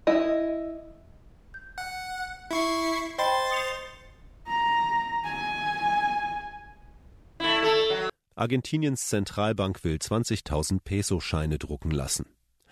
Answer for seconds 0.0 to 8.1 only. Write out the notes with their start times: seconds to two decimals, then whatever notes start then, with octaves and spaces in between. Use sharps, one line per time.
0.07 E4 D#5
1.54 G6
1.78 F#5
2.51 E4 C#6 C7
3.18 C5 D#5 G5 B5 C6 A6
3.51 D#6 C#7 F7
4.48 A#5
5.25 G#5
7.40 A3 E4
7.62 A3 A4
7.90 F#3